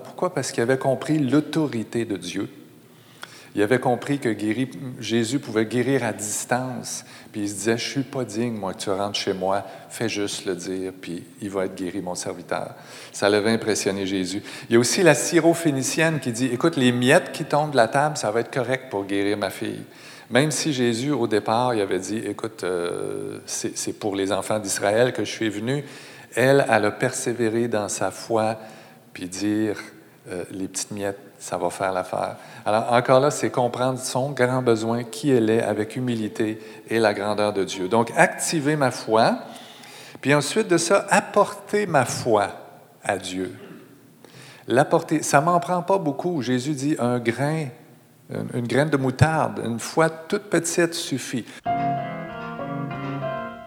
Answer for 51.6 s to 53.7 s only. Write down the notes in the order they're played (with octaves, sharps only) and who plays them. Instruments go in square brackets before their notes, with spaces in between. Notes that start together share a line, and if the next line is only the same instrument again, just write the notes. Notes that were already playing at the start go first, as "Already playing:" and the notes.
[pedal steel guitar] C#3 F3 A#3 [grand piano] F5
[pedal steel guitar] E3 G#3 C4 E4 [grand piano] E5
[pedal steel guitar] E3 A#3 F4 A#4
[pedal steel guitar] C#3 E3 A#3 [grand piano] C#5
[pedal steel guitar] C#3 G3 C4 F4
[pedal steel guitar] A#3 F4 C5 [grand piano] E5